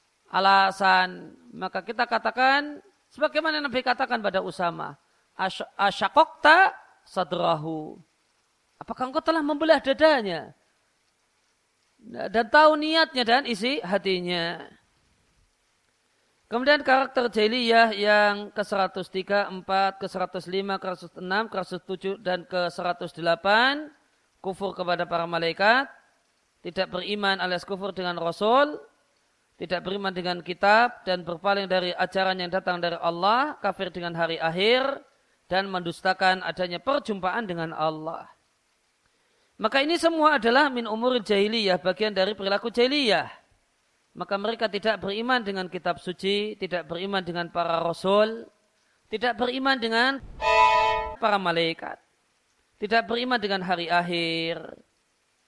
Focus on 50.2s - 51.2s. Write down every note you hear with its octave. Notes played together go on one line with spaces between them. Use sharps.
A4 D#5 E5 A5 B5